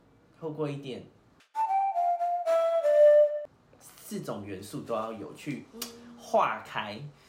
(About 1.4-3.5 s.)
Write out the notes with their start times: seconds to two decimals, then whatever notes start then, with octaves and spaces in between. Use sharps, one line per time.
1.56 A5
1.68 G5
1.94 F5
2.19 F5
2.45 E5
2.83 D5